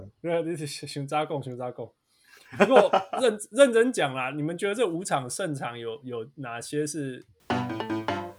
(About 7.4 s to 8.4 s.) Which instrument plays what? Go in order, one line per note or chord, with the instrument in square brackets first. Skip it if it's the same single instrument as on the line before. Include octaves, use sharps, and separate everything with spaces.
[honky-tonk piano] G2 B2 [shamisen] B3
[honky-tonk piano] A2
[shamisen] A3
[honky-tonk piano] A2
[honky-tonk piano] G2 [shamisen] F3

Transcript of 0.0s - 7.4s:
对啊，你是熊扎贡熊扎贡。不过认 认真讲啦，你们觉得这五场胜场有有哪些是